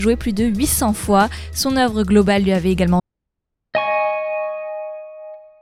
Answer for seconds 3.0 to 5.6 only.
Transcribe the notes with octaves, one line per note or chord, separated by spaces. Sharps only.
D#5 G#5 C#6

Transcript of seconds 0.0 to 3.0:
joué plus de 800 fois. Son œuvre globale lui avait également